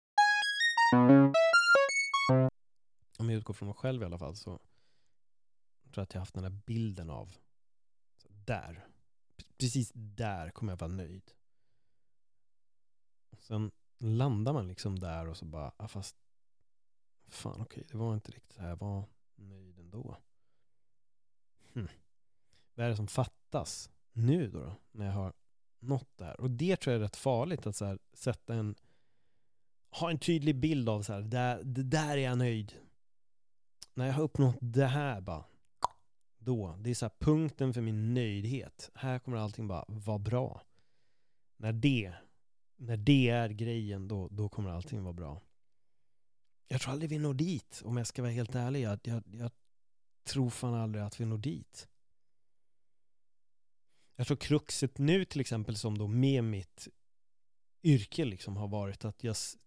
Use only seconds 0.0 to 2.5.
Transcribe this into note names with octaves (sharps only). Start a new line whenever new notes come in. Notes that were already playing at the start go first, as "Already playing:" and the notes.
G#5
G#6
A#6
A#5
B2
C#3
E5
F6
C#5
C#7
C#6
C3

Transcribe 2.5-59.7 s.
om jag utgår från mig själv i alla fall, så tror jag att jag har haft den här bilden av, där, precis där kommer jag vara nöjd. Och sen landar man liksom där och så bara, ah, fast fan okej, det var inte riktigt så här, jag var nöjd ändå. Hm. Vad är det som fattas nu då, då, när jag har nått det här? Och det tror jag är rätt farligt att så här, sätta en ha en tydlig bild av så här, där, där är jag nöjd. När jag har uppnått det här bara, då, det är så här punkten för min nöjdhet. Här kommer allting bara vara bra. När det, när det är grejen, då, då kommer allting vara bra. Jag tror aldrig vi når dit, om jag ska vara helt ärlig. Jag, jag, jag tror fan aldrig att vi når dit. Jag tror kruxet nu till exempel som då med mitt yrke liksom har varit att jag